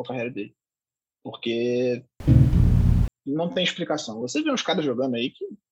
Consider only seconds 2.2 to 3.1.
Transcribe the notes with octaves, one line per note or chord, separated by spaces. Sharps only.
D2 A2 C3 D#3
E1 A#1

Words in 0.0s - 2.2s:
a carreira dele. Porque